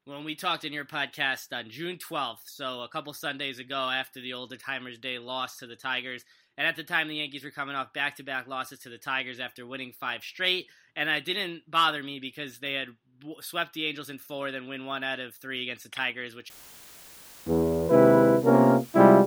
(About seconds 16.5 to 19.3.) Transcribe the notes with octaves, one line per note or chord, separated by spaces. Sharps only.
E2
D#2 C3 G#3 E4 B4
C3 A#3 B3 C#4 F4 A#4
C3 G3 G#3 E4 F4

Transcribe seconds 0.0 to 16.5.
When we talked in your podcast on June 12th, so a couple Sundays ago after the Old Timers Day loss to the Tigers, and at the time, the Yankees were coming off back to back losses to the Tigers after winning five straight. And it didn't bother me because they had swept the Angels in four, then win one out of three against the Tigers, which